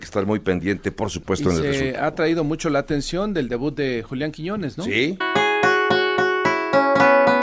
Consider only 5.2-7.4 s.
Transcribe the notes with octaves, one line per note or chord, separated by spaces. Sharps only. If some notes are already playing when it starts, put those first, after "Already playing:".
Already playing: E4 F#4
G#4
F#4
F#4
F#4
E4
C#4
B3 C#4
B3